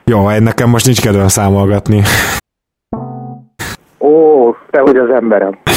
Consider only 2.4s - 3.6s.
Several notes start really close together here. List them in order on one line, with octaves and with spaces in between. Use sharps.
A3 C3 B3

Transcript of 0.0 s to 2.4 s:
jó, nekem most nincs kedvem számolgatni.